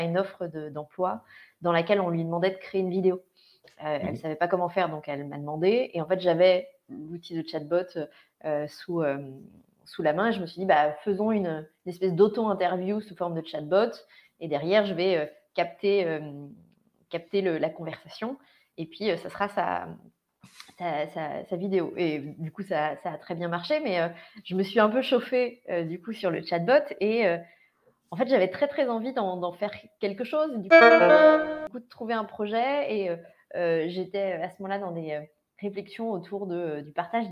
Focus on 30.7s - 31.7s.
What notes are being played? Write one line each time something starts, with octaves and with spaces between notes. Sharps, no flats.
E4
A#3
E4
F3
D#4